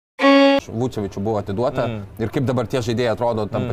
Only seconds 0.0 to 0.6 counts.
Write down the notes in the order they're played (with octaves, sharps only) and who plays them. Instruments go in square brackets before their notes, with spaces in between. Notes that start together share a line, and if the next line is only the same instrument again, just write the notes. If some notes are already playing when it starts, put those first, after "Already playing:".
[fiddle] C#4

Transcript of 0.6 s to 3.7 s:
už Vučevičių buvo atiduota mm. ir kaip dabar tie žaidėjai atrodo tam mm.